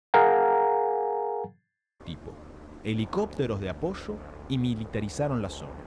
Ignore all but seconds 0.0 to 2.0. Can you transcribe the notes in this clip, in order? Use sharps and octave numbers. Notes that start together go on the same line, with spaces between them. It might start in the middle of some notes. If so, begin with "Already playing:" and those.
G#4 A#4 F5 F#5 G#5 A#5